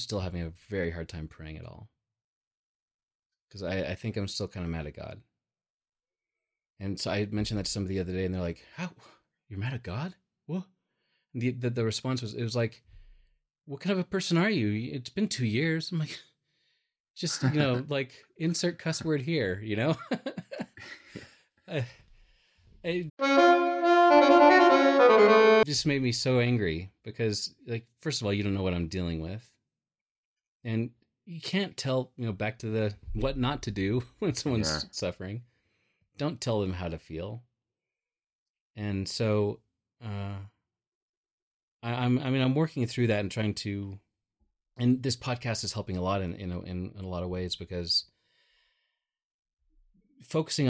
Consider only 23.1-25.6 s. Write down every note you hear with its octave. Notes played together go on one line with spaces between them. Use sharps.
C#4
F4
F4
D4
C#4
F4
D4
F#4
F4
C#4
B3
A3
G#3
A3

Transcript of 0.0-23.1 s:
still having a very hard time praying at all. Because I, I think I'm still kind of mad at God. And so I mentioned that to somebody the other day, and they're like, "How? You're mad at God? What?" And the, the the response was, "It was like, what kind of a person are you? It's been two years." I'm like, just you know, like insert cuss word here, you know. I- it